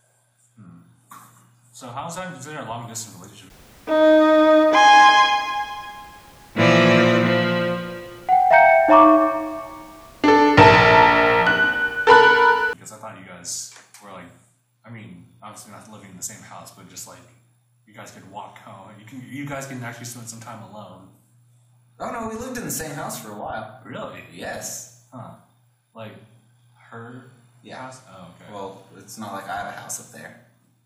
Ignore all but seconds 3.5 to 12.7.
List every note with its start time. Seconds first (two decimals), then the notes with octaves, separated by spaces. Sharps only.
3.88 D#4
4.73 G#5 C6
6.55 A#2 E3 F3 D5
7.24 F3
8.29 F#5 G5
8.51 E5 F5 G5 A#5 G6 C#7
8.88 D#4 C#5 E5 A#5 C#6 D6
10.24 D4 A4
10.57 A#1 A#4 A5 E7
11.47 F#6
12.07 A4 A#4 B5 F#6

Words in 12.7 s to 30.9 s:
Because I thought you guys were like, I mean, obviously not living in the same house, but just like you guys could walk home. You can, you guys can actually spend some time alone. Oh no, we lived in the same house for a while. Really? Yes. Huh? Like her Yeah. house? Oh, okay. Well, it's not like I have a house up there.